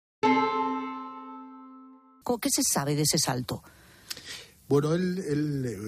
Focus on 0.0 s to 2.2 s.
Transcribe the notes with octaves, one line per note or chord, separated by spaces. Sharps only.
C4 A4